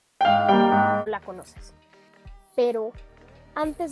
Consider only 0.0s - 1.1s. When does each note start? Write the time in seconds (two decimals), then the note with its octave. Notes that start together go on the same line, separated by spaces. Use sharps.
0.21 G5
0.25 G#2 F5
0.49 G3 A#3 G5
0.72 G#2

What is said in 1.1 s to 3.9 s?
la conoces. Pero antes